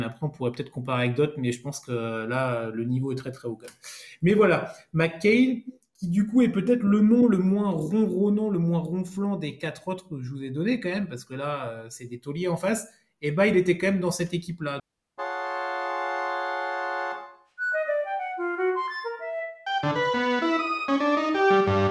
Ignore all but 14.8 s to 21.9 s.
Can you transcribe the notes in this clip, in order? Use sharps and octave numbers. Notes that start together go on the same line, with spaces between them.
F4 G#4 C#5 F#5 A5 C6
F#6
D#5
D5
G5
F#5
F4
F#4
C6
A6
A#4
E5
G5
D3
B4
B3
E4
D#6
C#4
D4
D#4
G4
G3
G2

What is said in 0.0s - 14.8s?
Après on pourrait peut-être comparer avec d'autres mais je pense que là le niveau est très très haut quand même. Mais voilà, McCain qui du coup est peut-être le nom le moins ronronnant, le moins ronflant des quatre autres que je vous ai donné quand même parce que là euh, c'est des tauliers en face et bah il était quand même dans cette équipe-là.